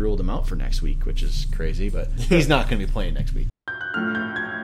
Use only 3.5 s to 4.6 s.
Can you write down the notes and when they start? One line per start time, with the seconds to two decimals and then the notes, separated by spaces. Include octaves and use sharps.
3.68 G6
3.81 F#6
3.94 A2 F3 A3 F6
4.15 G6
4.36 G#6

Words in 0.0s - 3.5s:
ruled him out for next week, which is crazy. But he's not going to be playing next week.